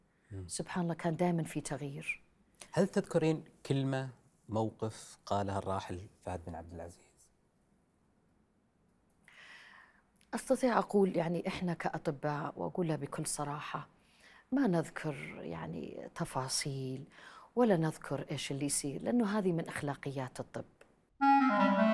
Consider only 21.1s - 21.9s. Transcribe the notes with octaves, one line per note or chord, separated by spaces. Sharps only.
C#4
C4
G#3
G3
A3